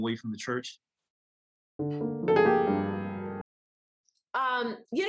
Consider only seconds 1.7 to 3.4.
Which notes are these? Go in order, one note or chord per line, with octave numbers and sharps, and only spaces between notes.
D3
A#3
F3
A4
G#4
A#3 G4
G2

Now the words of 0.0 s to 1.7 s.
away from the church?